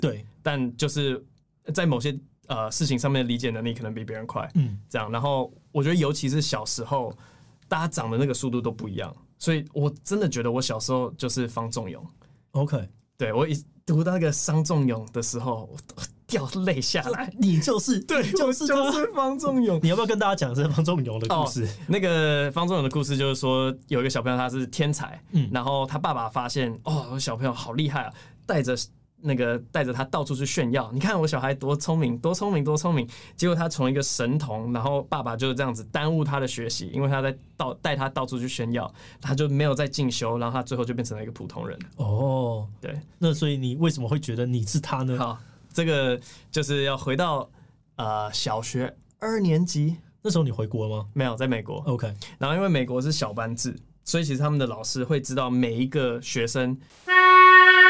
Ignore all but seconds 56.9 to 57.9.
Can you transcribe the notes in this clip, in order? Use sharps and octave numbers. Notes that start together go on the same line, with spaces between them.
F#4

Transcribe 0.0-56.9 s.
对，但就是在某些呃事情上面的理解能力可能比别人快，嗯，这样。然后我觉得尤其是小时候，大家长的那个速度都不一样，所以我真的觉得我小时候就是方仲永。OK，对我一读到那个方仲永的时候，掉泪下来。你就是 对，就是就是方仲永。你要不要跟大家讲这方仲永的故事？哦，那个方仲永的故事就是说，有一个小朋友他是天才，嗯，然后他爸爸发现，哦，小朋友好厉害啊，带着。那个带着他到处去炫耀，你看我小孩多聪明，多聪明，多聪明。结果他从一个神童，然后爸爸就是这样子耽误他的学习，因为他在到带他到处去炫耀，他就没有再进修，然后他最后就变成了一个普通人。哦，对，那所以你为什么会觉得你是他呢？好，这个就是要回到呃小学二年级，那时候你回国吗？没有，在美国。OK，然后因为美国是小班制，所以其实他们的老师会知道每一个学生